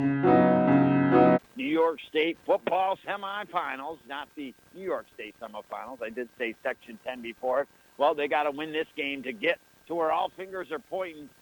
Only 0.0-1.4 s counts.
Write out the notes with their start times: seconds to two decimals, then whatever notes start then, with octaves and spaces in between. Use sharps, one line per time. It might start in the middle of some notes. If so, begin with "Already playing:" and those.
Already playing: C#3
0.23 F#3 B3 D#4
0.68 C#3
1.12 F#3 B3 D#4